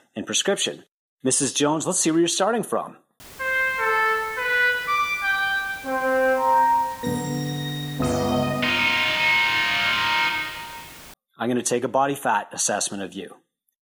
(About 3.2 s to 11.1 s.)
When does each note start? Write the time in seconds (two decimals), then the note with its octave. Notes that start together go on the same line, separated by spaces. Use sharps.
3.40 C5
3.78 A4
4.38 B4
4.88 D6
5.23 G5
5.85 C4
6.38 A#5
7.03 D3 B3 A#6
7.99 G1 C#2 B3 D#5
8.64 D#4 F4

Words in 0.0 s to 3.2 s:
and prescription. Mrs. Jones, let's see where you're starting from.